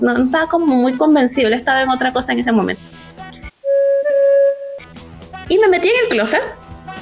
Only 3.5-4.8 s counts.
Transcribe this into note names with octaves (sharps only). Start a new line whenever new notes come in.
C#5
D5
C#5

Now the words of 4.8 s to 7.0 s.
Y me metí en el closet